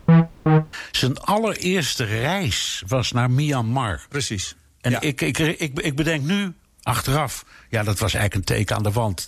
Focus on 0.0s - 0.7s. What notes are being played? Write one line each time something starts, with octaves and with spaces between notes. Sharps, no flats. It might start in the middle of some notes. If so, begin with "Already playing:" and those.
E3
D#3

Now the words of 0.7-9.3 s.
zijn allereerste reis was naar Myanmar. Precies. En ja. ik, ik, ik, ik bedenk nu, achteraf. Ja, dat was eigenlijk een teken aan de wand.